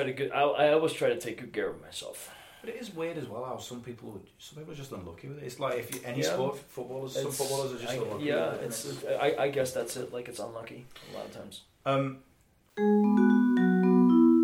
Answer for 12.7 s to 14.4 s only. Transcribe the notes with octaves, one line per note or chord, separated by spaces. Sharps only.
G#3 G#4
B3
F#4
F#4
F#3 F#4
B3
E4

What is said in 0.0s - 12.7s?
to get. I, I always try to take good care of myself. But it is weird as well how some people would- some people are just unlucky with it. It's like if you, any Yeah. sport, footballers, some It's- footballers are just I- unlucky. Yeah, with it, it's. I, I guess that's it. Like it's unlucky a lot of times. Um,